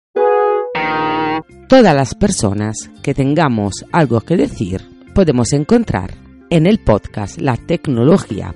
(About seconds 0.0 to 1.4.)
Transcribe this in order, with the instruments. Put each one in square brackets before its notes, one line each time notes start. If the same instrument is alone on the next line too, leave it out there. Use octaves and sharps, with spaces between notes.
[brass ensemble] F#4 G#4 [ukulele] B4
[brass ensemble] A#1 [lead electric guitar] D#3